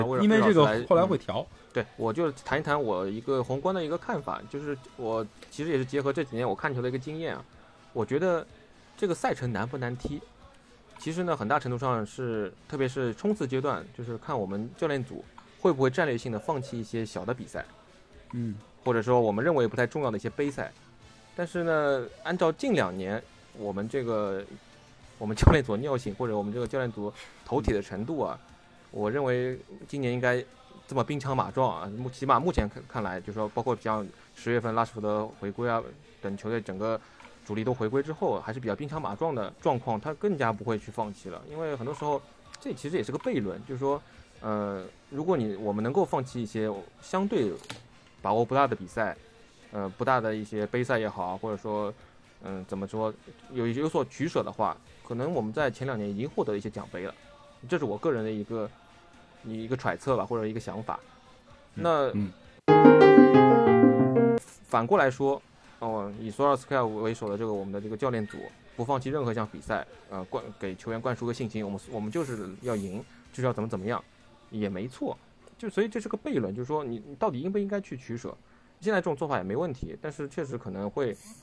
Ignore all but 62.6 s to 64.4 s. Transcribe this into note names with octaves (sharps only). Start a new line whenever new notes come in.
D#3 G#4
C4 A#4
D3 G4
C4
C3 G#4
A#3
A#2 G4
C4
C3
A#3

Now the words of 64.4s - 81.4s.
反过来说，哦，以索尔斯克亚为首的这个我们的这个教练组不放弃任何一项比赛，呃，灌给球员灌输个信心，我们我们就是要赢，就是要怎么怎么样，也没错。就所以这是个悖论，就是说你你到底应不应该去取舍？现在这种做法也没问题，但是确实可能会